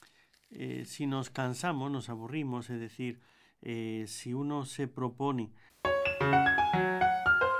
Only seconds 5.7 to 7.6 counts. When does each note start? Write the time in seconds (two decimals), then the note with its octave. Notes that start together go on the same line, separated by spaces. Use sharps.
5.85 C#5
6.05 E7
6.21 C#3
6.33 F#5
6.46 G#6
6.58 G#5
6.73 F#3
7.01 F#5
7.26 F6
7.41 C5